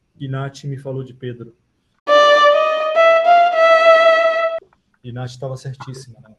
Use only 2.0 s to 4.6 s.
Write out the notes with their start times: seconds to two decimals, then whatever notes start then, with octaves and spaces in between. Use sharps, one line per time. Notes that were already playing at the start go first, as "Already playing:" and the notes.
2.09 D5
2.52 D#5
2.96 E5
3.26 F5
3.55 E5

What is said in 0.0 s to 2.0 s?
e Nath me falou de Pedro.